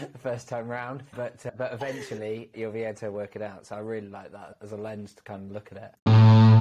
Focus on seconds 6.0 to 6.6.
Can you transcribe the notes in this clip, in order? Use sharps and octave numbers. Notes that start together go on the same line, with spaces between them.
A2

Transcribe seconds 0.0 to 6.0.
first time round, but uh, but eventually you'll be able to work it out. So I really like that as a lens to kind of look at it.